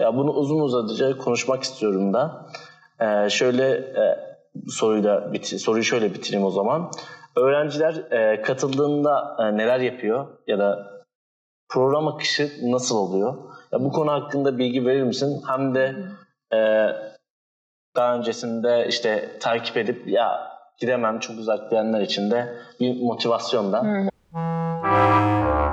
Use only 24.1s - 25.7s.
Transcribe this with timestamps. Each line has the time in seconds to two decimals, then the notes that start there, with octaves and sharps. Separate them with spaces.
24.34 E3
24.83 G#2 G3 E4 G4
25.37 D2